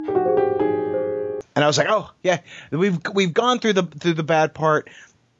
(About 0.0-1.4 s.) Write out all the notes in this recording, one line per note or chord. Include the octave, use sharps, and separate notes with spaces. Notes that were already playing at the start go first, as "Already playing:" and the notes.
Already playing: D#4
G4
F#4
G#4 C5
G4
D#4 G#4
G#4 C5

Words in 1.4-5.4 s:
And I was like, "Oh, yeah, we've we've gone through the through the bad part.